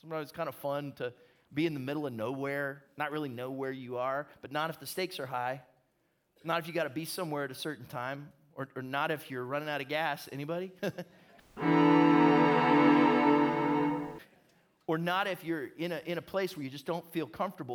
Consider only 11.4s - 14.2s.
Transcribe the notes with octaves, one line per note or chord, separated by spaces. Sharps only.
D3 E3 B3 A4 A#5